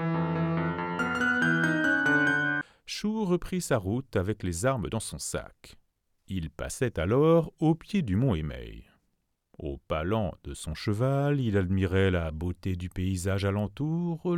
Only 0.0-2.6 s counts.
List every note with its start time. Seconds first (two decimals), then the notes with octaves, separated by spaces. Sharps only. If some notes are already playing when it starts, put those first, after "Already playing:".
Already playing: E3
0.14 F2
0.35 E3
0.57 F2
0.78 F2
0.99 B3 F6
1.15 F6
1.20 B3 F#6
1.41 E3 G6
1.63 D#4 G6
1.84 C#4 F#6
2.05 D3 F#6
2.27 D3 G6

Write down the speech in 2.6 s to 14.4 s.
Chou reprit sa route avec les armes dans son sac. Il passait alors au pied du mont Émeil. Au palan de son cheval, il admirait la beauté du paysage alentour